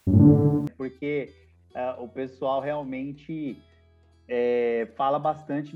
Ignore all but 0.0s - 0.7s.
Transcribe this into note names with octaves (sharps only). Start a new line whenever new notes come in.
F#2
A2
D3